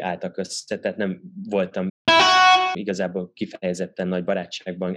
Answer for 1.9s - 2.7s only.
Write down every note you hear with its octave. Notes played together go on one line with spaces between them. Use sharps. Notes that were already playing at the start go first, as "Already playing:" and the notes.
E4
F#4